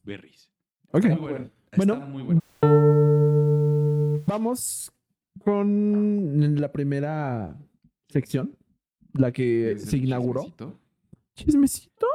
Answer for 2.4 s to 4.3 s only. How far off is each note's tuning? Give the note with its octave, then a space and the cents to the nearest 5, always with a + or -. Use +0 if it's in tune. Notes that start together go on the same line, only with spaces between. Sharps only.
D3 +0 A4 +35